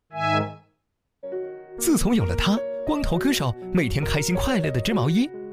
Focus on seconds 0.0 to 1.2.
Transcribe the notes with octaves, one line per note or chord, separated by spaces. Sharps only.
G#2 D#3 E5 G#5